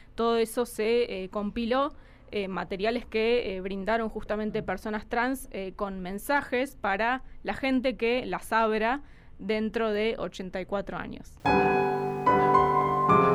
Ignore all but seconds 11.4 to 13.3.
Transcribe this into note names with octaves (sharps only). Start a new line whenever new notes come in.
D3 G3 B3 G#5
D3 G3 B3 B5
C6
C6
C3 F3 G#3 D6